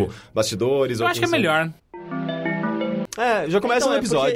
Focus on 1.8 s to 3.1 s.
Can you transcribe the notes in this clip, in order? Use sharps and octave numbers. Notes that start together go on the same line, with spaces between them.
E3 G3 F4
C4
E5
E4
A3
C5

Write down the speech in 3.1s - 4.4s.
É, já começa Então, é porque episódio.